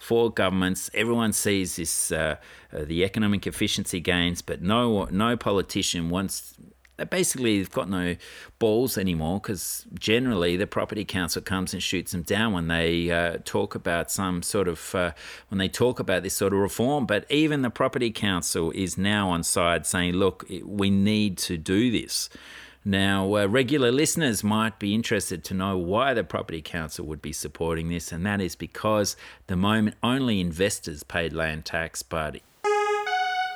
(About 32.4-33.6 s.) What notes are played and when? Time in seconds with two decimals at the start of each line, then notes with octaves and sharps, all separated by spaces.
32.64 G#4
33.06 F#5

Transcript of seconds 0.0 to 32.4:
for governments. Everyone sees this uh, uh, the economic efficiency gains, but no no politician wants. Basically, they've got no balls anymore because generally the property council comes and shoots them down when they uh, talk about some sort of uh, when they talk about this sort of reform. But even the property council is now on side saying, "Look, we need to do this." Now, uh, regular listeners might be interested to know why the Property Council would be supporting this, and that is because the moment only investors paid land tax, but